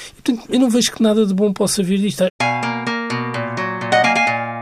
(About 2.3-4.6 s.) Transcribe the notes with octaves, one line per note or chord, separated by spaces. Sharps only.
B2 F5 G#5
A#3
A#3
B2
A#2
F#3
A#2
D#5 F#5
A#3 F5 G#5
F5 G#5
A#2